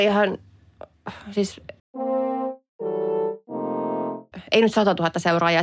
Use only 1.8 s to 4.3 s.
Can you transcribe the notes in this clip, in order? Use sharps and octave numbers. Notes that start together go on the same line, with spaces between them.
A#3 C4
E3 F#3 G3 A4
C3 F3 A3 A#3 D#4